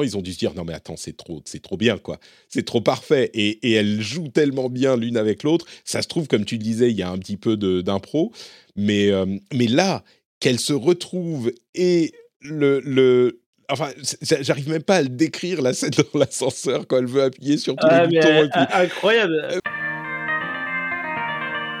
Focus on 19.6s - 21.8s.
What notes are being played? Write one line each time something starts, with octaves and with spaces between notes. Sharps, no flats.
D#3 A#3 D5
C5
D#5
F3 C4 D5
D5
C5
F4
D#4
D#3 A#3 A#4
D5
C5
D5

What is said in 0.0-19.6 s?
ils ont dû se dire non mais attends c'est trop c'est trop bien quoi, c'est trop parfait et, et elles jouent tellement bien l'une avec l'autre, ça se trouve comme tu le disais il y a un petit peu d'impro, mais euh, mais là qu'elles se retrouvent et le le Enfin, j'arrive même pas à le décrire la scène dans l'ascenseur quand elle veut appuyer sur tous Ah, les boutons. euh, puis- ah, incroyable. Euh,